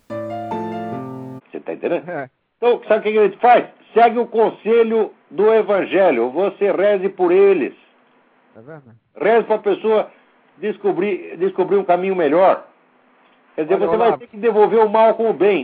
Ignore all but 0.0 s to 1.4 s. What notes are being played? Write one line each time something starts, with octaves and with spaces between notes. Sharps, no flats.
A2 D5
F5
F3 A3 A5
F5
C3